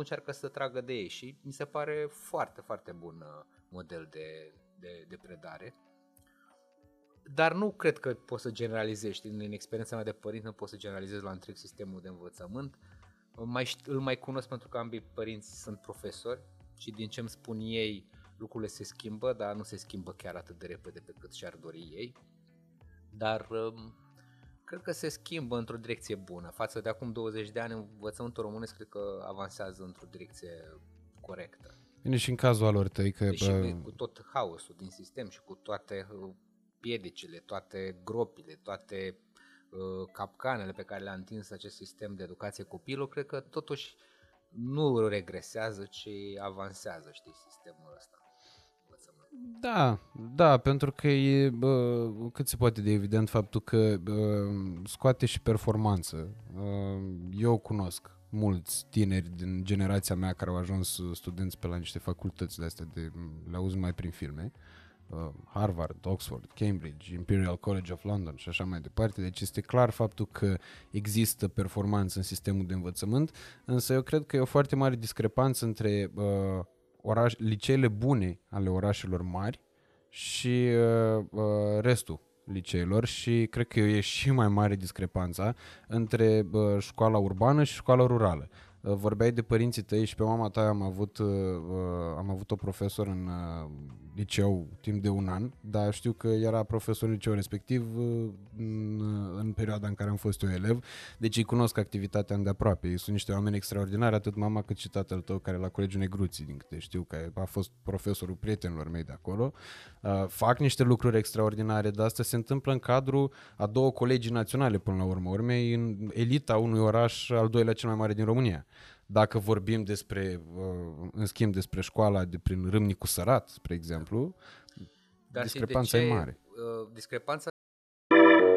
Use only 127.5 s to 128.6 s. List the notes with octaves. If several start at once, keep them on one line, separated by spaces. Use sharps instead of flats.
G2 E4 D5
F#2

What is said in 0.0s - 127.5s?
încearcă să tragă de ei și mi se pare foarte, foarte bun uh, model de, de, de predare dar nu cred că poți să generalizezi. În experiența mea de părinte nu poți să generalizezi la întreg sistemul de învățământ. Mai, îl mai cunosc pentru că ambii părinți sunt profesori și din ce îmi spun ei, lucrurile se schimbă, dar nu se schimbă chiar atât de repede pe cât și-ar dori ei. Dar um, cred că se schimbă într-o direcție bună. Față de acum 20 de ani, învățământul românesc cred că avansează într-o direcție corectă. Bine, și în cazul alor tăi că... Și bă... cu tot haosul din sistem și cu toate uh, piedicile, toate gropile, toate uh, capcanele pe care le-a întins acest sistem de educație copilul, cred că totuși nu regresează, ci avansează, știi, sistemul ăsta. Da, da, pentru că e bă, cât se poate de evident faptul că bă, scoate și performanță. Eu cunosc mulți tineri din generația mea care au ajuns studenți pe la niște facultăți de astea, de, le auzi mai prin filme, Harvard, Oxford, Cambridge, Imperial College of London și așa mai departe. Deci este clar faptul că există performanță în sistemul de învățământ, însă eu cred că e o foarte mare discrepanță între uh, oraș, liceele bune ale orașelor mari și uh, uh, restul liceelor și cred că e și mai mare discrepanța între uh, școala urbană și școala rurală. Uh, vorbeai de părinții tăi și pe mama ta am avut, uh, uh, am avut o profesor în liceu timp de un an, dar știu că era profesor în liceu respectiv în, în perioada în care am fost eu elev, deci îi cunosc activitatea îndeaproape. Ei sunt niște oameni extraordinari, atât mama cât și tatăl tău care la Colegiul Negruții, din câte știu că a fost profesorul prietenilor mei de acolo. Fac niște lucruri extraordinare, dar asta se întâmplă în cadrul a două colegii naționale până la urmă, urmei în elita unui oraș al doilea cel mai mare din România. Dacă vorbim despre, uh, în schimb, despre școala de prin Râmnicu Sărat, spre exemplu, Dar discrepanța e mare. Uh, discrepanța